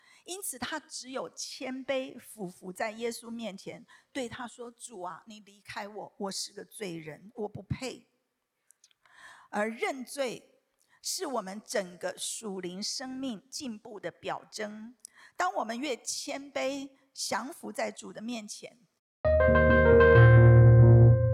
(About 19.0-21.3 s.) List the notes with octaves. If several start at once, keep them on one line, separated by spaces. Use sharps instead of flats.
D#2 D#5
C5
D#2
C5
D#2 C5
A#4
D#2
C5
A#2 C5
A#2
C2
A#2
F2